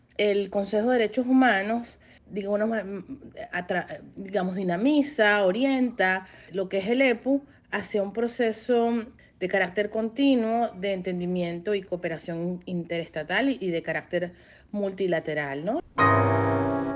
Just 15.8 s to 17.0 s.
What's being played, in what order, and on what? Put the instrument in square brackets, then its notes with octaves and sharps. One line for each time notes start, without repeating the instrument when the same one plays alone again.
[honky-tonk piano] G#1 [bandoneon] C3 E3 [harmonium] C#4 [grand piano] C6 D#6 A#6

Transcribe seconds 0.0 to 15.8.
el Consejo de Derechos Humanos digamos, digamos, dinamiza, orienta lo que es el EPU hacia un proceso de carácter continuo de entendimiento y cooperación interestatal y de carácter multilateral, ¿no?